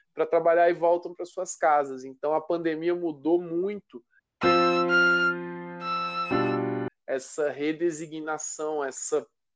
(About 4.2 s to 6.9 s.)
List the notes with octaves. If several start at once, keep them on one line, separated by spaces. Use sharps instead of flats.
F3 C4 F4 C5 E6
F6
E6
B2 G3 D4 F4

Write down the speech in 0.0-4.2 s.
para trabalhar e voltam para suas casas. Então a pandemia mudou muito